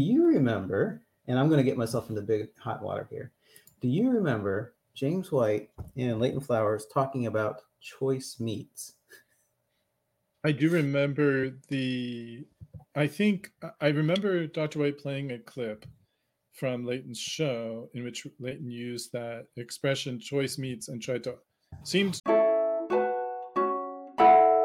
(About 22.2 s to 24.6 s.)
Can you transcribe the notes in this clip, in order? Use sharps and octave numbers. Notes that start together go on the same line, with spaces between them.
C#4 E4 A4
F#4 B4 A5
C#4 F#4
E4 A4 F#5 B5